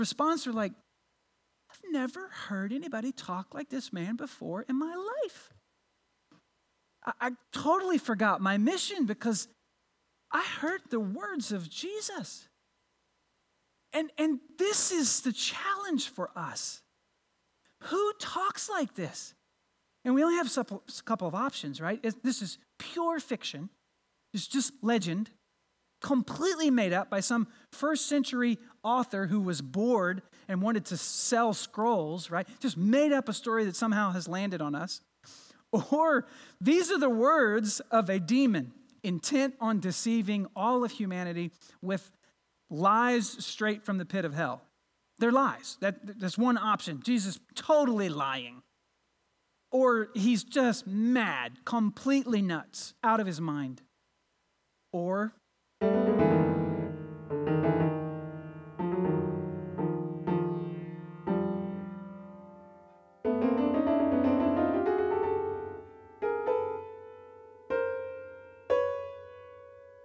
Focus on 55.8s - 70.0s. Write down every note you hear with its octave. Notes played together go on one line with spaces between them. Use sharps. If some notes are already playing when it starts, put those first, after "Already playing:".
G3 A3
A3 B3
G#3 A#3
D3 E3
D#3
D3
D#3
D3 E3
D#3
F3
F#3
D#3 F3
D#3 F3
D#3 F3
F3 G3
A3 B3
A#3 C4
C4 D4
C#4 D#4
D4 E4
C#4 D#4
B3 C#4
C4 D4
D4 E4
D#4 F4
F4 G4
F#4 G#4
F#4 G#4
G4 A4
G4 A4
G#4 A#4
A4 B4
A#4 C5
B4 C#5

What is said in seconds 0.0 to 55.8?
response are like, never heard anybody talk like this man before in my life. I, I totally forgot my mission because I heard the words of Jesus. And, and this is the challenge for us. Who talks like this? And we only have a couple of options, right? This is pure fiction. It's just legend completely made up by some first century author who was bored and wanted to sell scrolls, right? Just made up a story that somehow has landed on us. Or these are the words of a demon intent on deceiving all of humanity with lies straight from the pit of hell. They're lies. That, that's one option. Jesus totally lying. Or he's just mad, completely nuts, out of his mind. Or